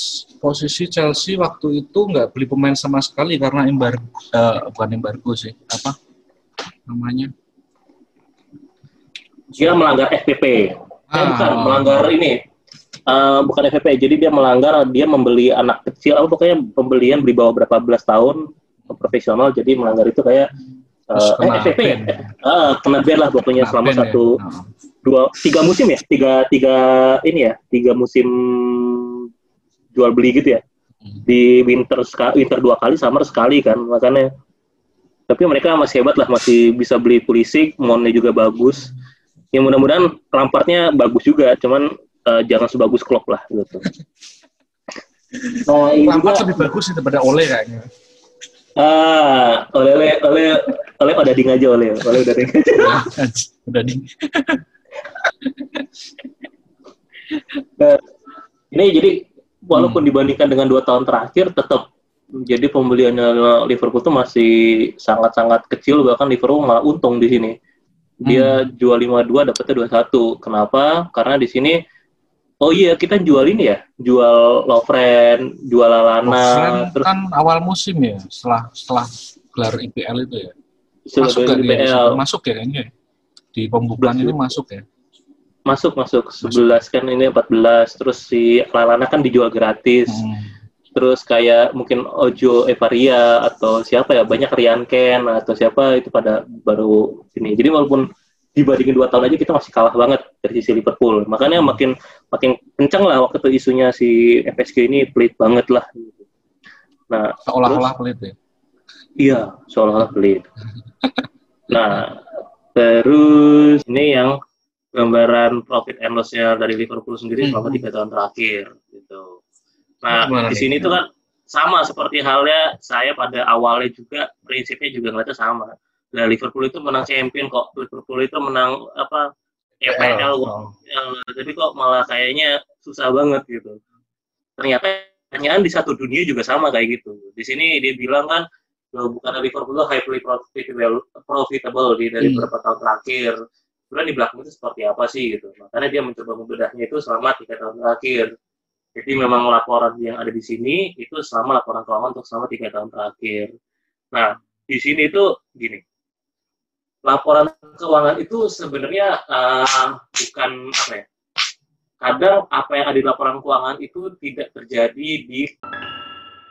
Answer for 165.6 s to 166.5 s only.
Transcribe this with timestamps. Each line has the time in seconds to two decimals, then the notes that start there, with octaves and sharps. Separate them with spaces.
165.63 E6
165.73 G#6
165.82 F7